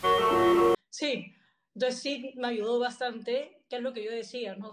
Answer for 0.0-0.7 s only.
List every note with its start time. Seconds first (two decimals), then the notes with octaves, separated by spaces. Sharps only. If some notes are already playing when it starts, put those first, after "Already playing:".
0.04 F#3 A#4
0.19 A3
0.31 F#3 F4
0.53 A3
0.59 F#3 A#4